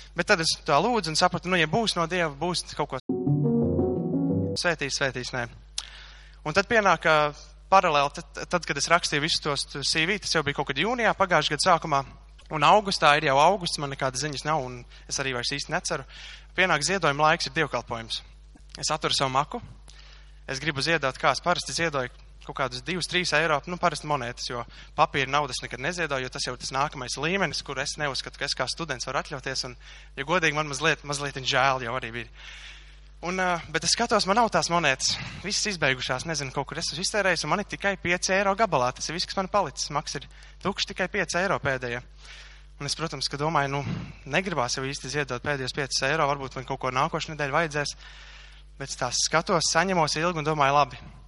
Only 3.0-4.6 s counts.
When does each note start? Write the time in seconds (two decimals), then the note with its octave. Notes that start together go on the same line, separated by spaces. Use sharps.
3.09 F#3
3.26 D3
3.44 A#3
3.62 F2
3.79 F#3
3.96 E3
4.13 C#4
4.30 G2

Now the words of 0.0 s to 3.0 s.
Bet tad es tā lūdzu un sapratu, nu, ja būs no Dieva, būs kaut ko